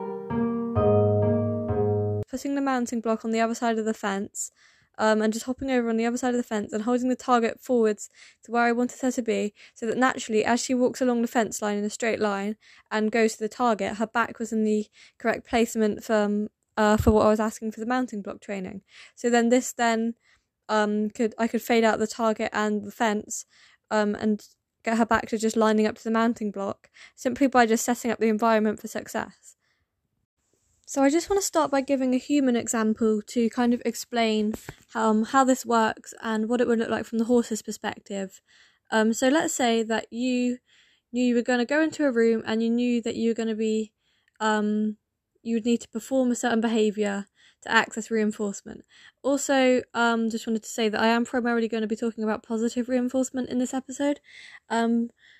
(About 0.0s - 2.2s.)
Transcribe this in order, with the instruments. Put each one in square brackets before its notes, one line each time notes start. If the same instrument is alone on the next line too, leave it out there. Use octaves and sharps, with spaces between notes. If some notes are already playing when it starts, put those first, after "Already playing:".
Already playing: [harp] G3 A#4
A#3
G#2 D#5
A#3
G#2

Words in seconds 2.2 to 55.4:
putting the mounting block on the other side of the fence um, and just hopping over on the other side of the fence and holding the target forwards to where I wanted her to be, so that naturally, as she walks along the fence line in a straight line and goes to the target, her back was in the correct placement from uh, for what I was asking for the mounting block training. So then this then um, could I could fade out the target and the fence um, and get her back to just lining up to the mounting block simply by just setting up the environment for success. So I just want to start by giving a human example to kind of explain um, how this works and what it would look like from the horse's perspective. Um, so let's say that you knew you were going to go into a room and you knew that you were going to be um, you would need to perform a certain behaviour to access reinforcement. Also, um, just wanted to say that I am primarily going to be talking about positive reinforcement in this episode, um,